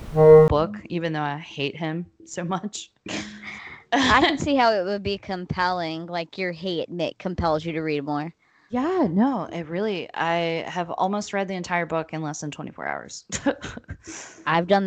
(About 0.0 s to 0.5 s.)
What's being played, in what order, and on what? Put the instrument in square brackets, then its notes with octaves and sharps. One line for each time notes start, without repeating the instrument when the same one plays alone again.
[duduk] D#3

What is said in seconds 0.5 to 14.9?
book, mm-hmm. even though I hate him so much. I can see how it would be compelling. Like your hate ma- compels you to read more. Yeah, no, it really. I have almost read the entire book in less than 24 hours. I've done